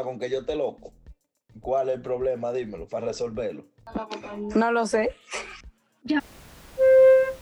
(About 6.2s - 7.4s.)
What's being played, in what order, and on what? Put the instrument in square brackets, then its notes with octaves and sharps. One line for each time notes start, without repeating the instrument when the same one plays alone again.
[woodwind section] C5